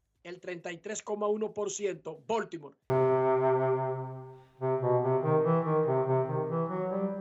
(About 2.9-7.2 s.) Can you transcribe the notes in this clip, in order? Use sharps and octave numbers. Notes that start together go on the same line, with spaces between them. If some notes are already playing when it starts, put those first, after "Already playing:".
Already playing: C3
C3
B2
C3
D#3
E3
D#3
C3
C3
D#3
E3
F#3
G3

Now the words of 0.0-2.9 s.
el 33,1% Baltimore.